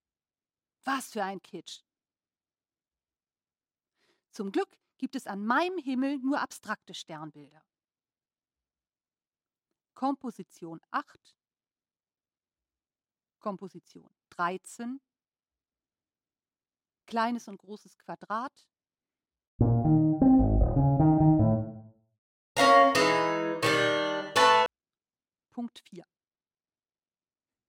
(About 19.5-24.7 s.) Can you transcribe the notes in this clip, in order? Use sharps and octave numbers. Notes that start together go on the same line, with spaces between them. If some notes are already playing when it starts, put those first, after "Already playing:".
A#2
D#3
C4
G#1
D#1
C#3
D#3
D#3
A2
A#3 C#4 F5 A#5
E3 G#3 D#4
D#3 G3 D4
A3 B4 A5